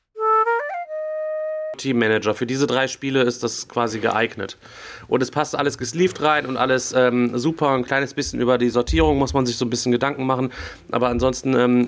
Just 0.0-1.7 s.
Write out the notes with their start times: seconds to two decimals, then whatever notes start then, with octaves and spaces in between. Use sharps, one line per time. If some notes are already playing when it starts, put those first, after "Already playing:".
0.17 A4
0.45 A#4
0.60 D5
0.70 G5
0.74 F5
0.88 D#5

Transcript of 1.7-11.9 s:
Team Manager. Für diese drei Spiele ist das quasi geeignet. Und es passt alles gesleeved rein und alles ähm, super. Ein kleines bisschen über die Sortierung muss man sich so ein bisschen Gedanken machen. Aber ansonsten ähm,